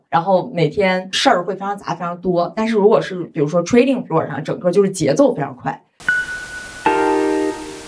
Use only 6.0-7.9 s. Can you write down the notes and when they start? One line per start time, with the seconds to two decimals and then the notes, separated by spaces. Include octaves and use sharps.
6.09 F#6
6.86 D#4 F4 G4 A#4 A5